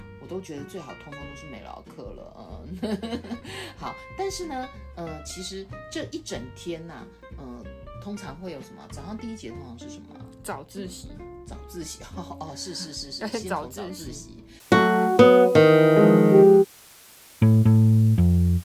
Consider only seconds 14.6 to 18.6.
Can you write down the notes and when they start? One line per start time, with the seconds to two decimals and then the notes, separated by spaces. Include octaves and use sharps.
14.72 F#3 A3 F#4
15.19 F#3 B3 D#6
15.55 D#3 E3
15.96 F3 G#3
16.32 G4
17.42 A2
17.65 A2
18.18 F2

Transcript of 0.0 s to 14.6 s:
我都觉得最好通通都是美劳课了。嗯，好，但是呢，呃，其实这一整天呐、啊，嗯、呃，通常会有什么？早上第一节通常是什么？早自习。早自习哦 哦，是是是是， 早自习，